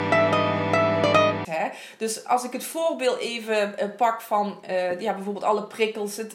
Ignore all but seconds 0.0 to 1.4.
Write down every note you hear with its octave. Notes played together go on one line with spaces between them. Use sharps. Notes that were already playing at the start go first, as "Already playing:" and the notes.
Already playing: G#2 E3 G3 B3 D4
E5
D#5
E5
D5
D#5